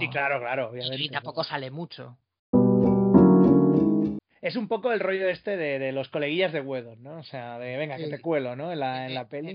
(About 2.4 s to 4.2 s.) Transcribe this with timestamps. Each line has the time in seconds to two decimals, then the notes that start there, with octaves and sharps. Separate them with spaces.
2.53 B2 G3 B3
2.83 B2 G3 B3
3.14 D3 F#3 A#3 C#4 E4
3.44 D3 F#3 A#3 C#4 E4
3.73 D#3 G#3 C#4 E4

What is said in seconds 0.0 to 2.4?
Sí, claro, claro, Y obviamente. tampoco sale mucho.